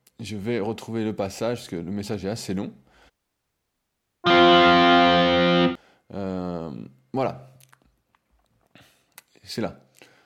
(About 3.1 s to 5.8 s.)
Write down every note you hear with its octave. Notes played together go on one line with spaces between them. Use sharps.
F3 C4 F4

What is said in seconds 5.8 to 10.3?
Euh, voilà. C'est là.